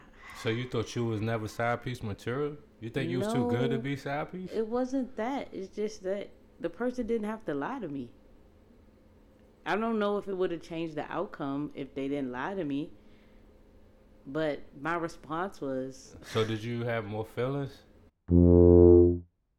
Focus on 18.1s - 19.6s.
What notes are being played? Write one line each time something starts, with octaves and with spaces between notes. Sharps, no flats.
F2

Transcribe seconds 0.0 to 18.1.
So you thought you was never side piece material? You think you was too good to be side piece? it wasn't that. It's just that the person didn't have to lie to me. I don't know if it would have changed the outcome if they didn't lie to me. But my response was So did you have more feelings?